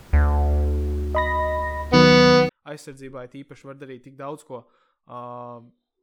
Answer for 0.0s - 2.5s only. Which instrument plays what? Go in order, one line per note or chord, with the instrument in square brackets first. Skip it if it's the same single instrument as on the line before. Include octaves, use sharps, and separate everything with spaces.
[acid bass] D2
[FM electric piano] D#5 B5 A#6
[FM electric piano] D#3 F#3 [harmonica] B3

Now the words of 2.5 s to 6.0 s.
aizsardzībā īpaši var darīt tik daudz ko. Uh,